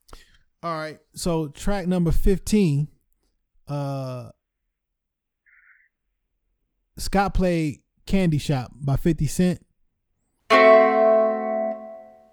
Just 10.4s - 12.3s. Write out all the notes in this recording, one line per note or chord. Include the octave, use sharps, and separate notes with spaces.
A3 C4 F#4 E5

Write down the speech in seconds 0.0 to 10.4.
All right. So track number 15 uh Scott played Candy Shop by 50 Cent.